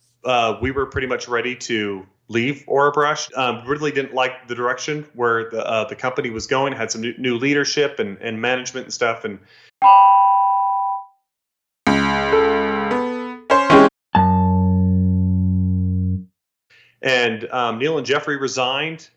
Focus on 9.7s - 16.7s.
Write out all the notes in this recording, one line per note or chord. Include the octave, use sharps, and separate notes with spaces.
G5 B5
C#2
A4
B3
C#4 C5
E3 G#3 C4 C#4 G4
F#2 A5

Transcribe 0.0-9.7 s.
uh, we were pretty much ready to leave Orabrush. Um, really didn't like the direction where the uh, the company was going. Had some new, new, leadership and, and management and stuff. And